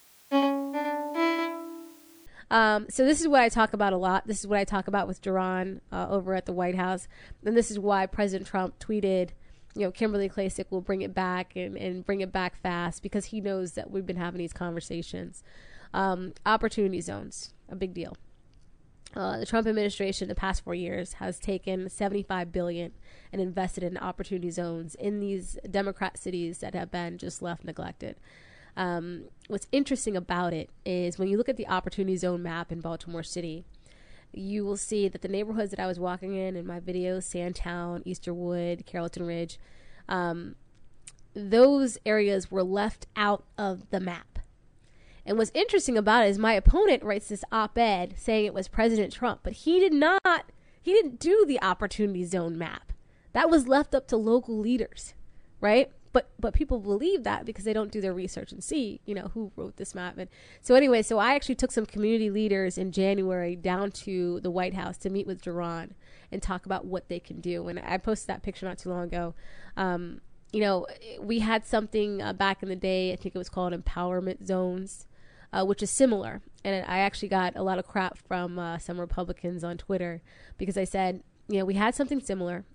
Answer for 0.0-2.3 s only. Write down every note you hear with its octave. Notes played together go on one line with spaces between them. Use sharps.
C#4
D4
E4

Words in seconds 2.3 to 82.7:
Um, so this is what I talk about a lot. This is what I talk about with Ja'Ron uh, over at the White House, and this is why President Trump tweeted, you know, Kimberly Klacik will bring it back and, and bring it back fast because he knows that we've been having these conversations. Um, opportunity zones, a big deal. Uh, the Trump administration, the past four years, has taken 75 billion and invested in opportunity zones in these Democrat cities that have been just left neglected. Um, what's interesting about it is when you look at the opportunity zone map in Baltimore City, you will see that the neighborhoods that I was walking in in my videos, Sandtown, Easterwood, Carrollton Ridge, um, those areas were left out of the map. And what's interesting about it is my opponent writes this op-ed saying it was President Trump, but he did not. He didn't do the opportunity zone map. That was left up to local leaders, right? But but people believe that because they don't do their research and see, you know, who wrote this map. And so anyway, so I actually took some community leaders in January down to the White House to meet with Ja'Ron and talk about what they can do. And I posted that picture not too long ago. Um, you know, we had something uh, back in the day. I think it was called empowerment zones, uh, which is similar. And I actually got a lot of crap from uh, some Republicans on Twitter because I said, you know, we had something similar.